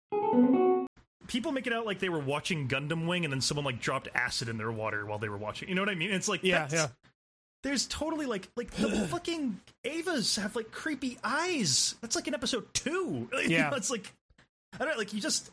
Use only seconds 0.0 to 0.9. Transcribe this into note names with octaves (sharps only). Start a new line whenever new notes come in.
G#4
A4
B3
C4
F#4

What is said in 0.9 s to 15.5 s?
people make it out like they were watching Gundam Wing and then someone like dropped acid in their water while they were watching. You know what I mean? It's like yeah, yeah, There's totally like like the fucking Evas have like creepy eyes. That's like in episode two. You Yeah. know, it's like I don't know, like you just.